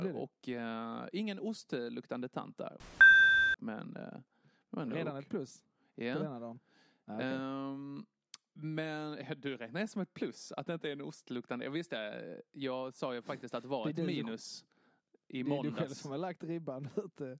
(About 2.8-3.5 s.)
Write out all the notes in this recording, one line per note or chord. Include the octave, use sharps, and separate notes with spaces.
G6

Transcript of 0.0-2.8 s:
det. Och eh, ingen ostluktande tant där.